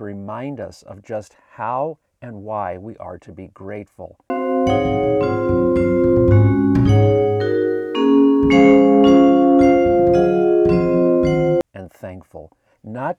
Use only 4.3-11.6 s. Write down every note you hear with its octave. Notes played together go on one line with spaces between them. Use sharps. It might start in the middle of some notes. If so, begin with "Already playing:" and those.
Already playing: C4 F#4 C5 F5
G#2 D#4 G#4 C#5 F#5
G#2
A#2
G#2 C4 F4 C5
F#2
F#2 C4 F4 C5
G#2
A#2
G#2 G#3 C#4 F#4
A#2
G#2 D#4 G#4 C#5 F#5
D#4 F#4 A#4
A#3 C#4 G#4
D#3
F3 G#3 C#4 G#4 C5 F5
F3 C#4 F4 C5 F5
G#3 F4 C5 F5
G#3
D#3
F3
F#3 F4 G#4 D#5 F#5
D#3
F3 C4 F4 C5 D#5
D#3 F4 C5 F#5